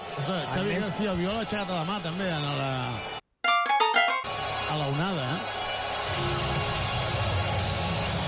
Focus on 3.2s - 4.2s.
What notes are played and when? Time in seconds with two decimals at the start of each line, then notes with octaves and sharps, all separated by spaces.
3.44 F5 D6
3.66 C#5 G#5
3.80 A4 A#5 D#6
3.94 E5 F5 G5
4.08 C5 C#6